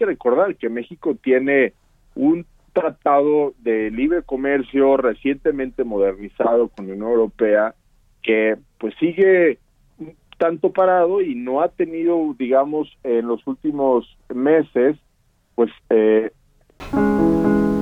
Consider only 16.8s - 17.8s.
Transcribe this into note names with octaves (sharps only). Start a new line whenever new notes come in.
G#3 C#4
E3
G#3 C#4